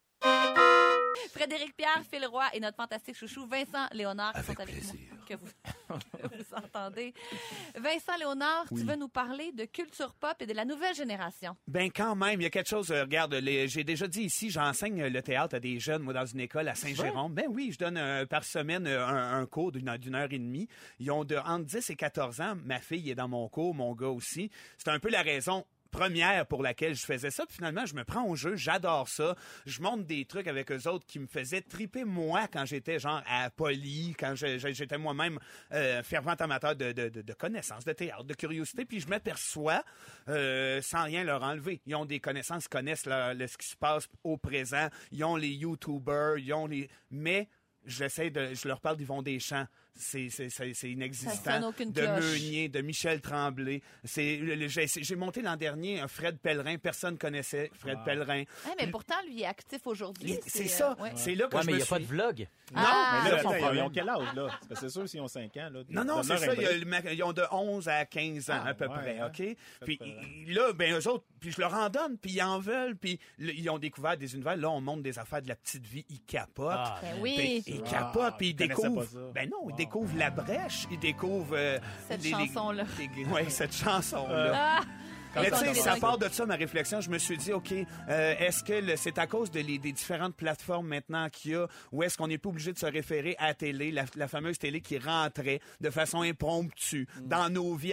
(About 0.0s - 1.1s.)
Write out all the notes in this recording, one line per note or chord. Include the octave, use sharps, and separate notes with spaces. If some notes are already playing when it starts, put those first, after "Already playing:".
C4 C5 D#5
F4 B4 D#6 E6 A#6